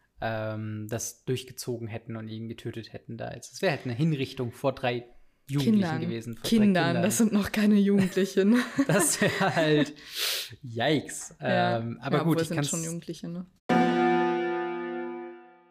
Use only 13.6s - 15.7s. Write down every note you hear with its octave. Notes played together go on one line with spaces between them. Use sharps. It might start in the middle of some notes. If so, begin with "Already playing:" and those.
F3 B3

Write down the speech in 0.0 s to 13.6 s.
ähm, das durchgezogen hätten und ihn getötet hätten da jetzt. Es wäre halt eine Hinrichtung vor drei Jugendlichen Kindern, gewesen. Drei Kindern, das sind noch keine Jugendlichen. das wäre halt Yikes. ähm, aber ja, gut, ich sind schon Jugendliche, ne?